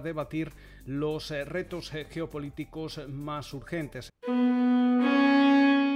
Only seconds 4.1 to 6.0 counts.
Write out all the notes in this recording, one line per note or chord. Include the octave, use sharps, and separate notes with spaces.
B3
C#4